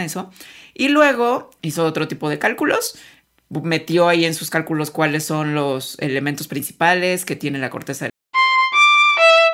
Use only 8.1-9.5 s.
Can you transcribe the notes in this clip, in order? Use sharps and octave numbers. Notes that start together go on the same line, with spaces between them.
C6
D6
E5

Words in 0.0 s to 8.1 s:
a eso. Y luego hizo otro tipo de cálculos. Metió ahí en sus cálculos cuáles son los elementos principales que tiene la corteza de